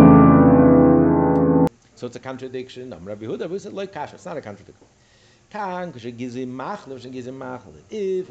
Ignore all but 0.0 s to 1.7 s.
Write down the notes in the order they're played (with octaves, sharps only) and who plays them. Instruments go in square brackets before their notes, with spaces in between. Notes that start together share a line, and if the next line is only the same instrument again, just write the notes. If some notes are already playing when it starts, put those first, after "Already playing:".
Already playing: [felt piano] F2 C#3 E3 A3 D4 D6